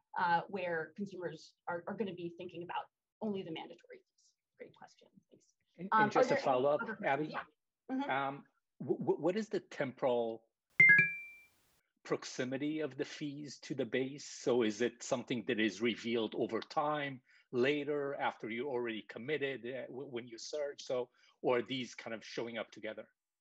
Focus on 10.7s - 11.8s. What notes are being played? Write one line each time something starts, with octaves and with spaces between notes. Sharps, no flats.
C7
G#6
D7